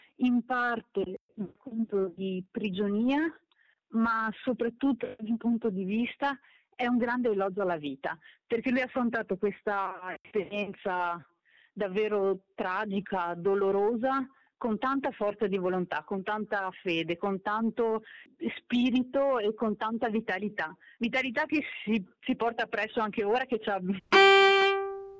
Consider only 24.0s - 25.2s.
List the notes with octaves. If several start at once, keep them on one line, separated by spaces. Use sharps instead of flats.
G4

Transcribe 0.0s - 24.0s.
in parte un racconto di prigionia, ma soprattutto dal mio punto di vista è un grande elogio alla vita, perché lui ha affrontato questa esperienza davvero tragica, dolorosa, con tanta forza di volontà, con tanta fede, con tanto spirito e con tanta vitalità. Vitalità che si, si porta presso anche ora che ha